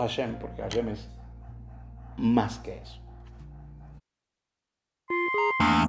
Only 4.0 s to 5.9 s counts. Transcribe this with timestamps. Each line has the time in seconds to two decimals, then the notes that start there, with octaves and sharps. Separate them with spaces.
5.10 F4 C6
5.34 G#4 A#5
5.60 E2 A3 A#3 D4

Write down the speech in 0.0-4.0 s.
Hashem, porque Hashem es más que eso.